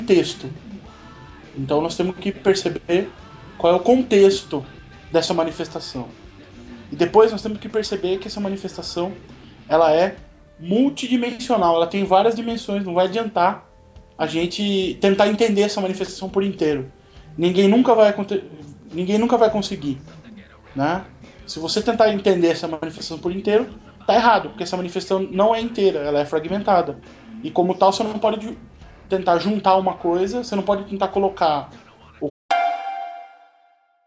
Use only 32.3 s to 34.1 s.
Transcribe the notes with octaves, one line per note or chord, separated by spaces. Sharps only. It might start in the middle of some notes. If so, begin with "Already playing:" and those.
F5 G5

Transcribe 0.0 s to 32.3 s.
texto. Então nós temos que perceber qual é o contexto dessa manifestação. E depois nós temos que perceber que essa manifestação ela é multidimensional, ela tem várias dimensões, não vai adiantar a gente tentar entender essa manifestação por inteiro. Ninguém nunca vai ninguém nunca vai conseguir, né? Se você tentar entender essa manifestação por inteiro, tá errado, porque essa manifestação não é inteira, ela é fragmentada. E como tal, você não pode tentar juntar uma coisa, você não pode tentar colocar o